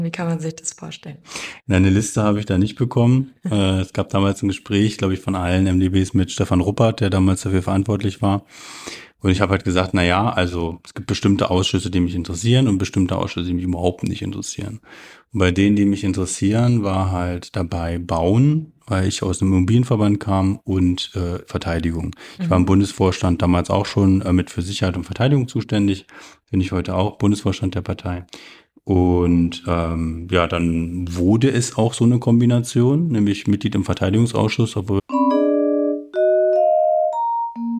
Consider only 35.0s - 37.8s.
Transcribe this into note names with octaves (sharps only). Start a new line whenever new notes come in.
C4 C#4 D5 B5
D4 G#4 D5 D#5
F#4 D#5
D#5 F5
A#5
A#3